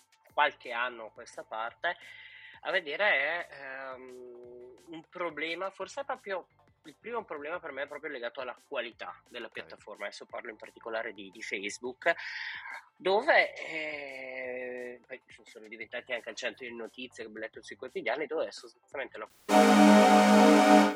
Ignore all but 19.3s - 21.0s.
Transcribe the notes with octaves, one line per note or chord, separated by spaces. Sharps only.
G#3 C4 D4 A#4 D#5 F#5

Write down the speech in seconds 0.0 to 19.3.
qualche anno a questa parte, a vedere è um, un problema, forse proprio il primo problema per me è proprio legato alla qualità della piattaforma, adesso parlo in particolare di, di Facebook, dove eh, sono diventati anche al centro di notizie che ho letto sui quotidiani, dove sostanzialmente la